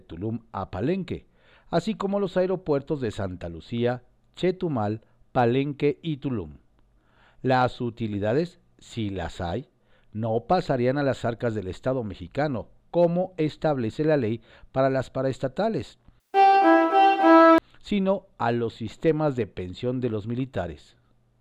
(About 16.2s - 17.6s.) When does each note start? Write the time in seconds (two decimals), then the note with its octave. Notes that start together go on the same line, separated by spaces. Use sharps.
16.35 G4
16.64 E4
16.92 G4
17.21 E4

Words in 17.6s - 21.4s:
sino a los sistemas de pensión de los militares.